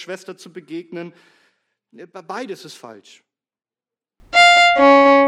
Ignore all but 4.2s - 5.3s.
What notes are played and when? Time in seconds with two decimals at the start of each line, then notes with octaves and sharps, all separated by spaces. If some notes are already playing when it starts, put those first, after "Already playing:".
4.34 F5
4.77 C#4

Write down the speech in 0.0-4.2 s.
Schwester zu begegnen. Beides ist falsch.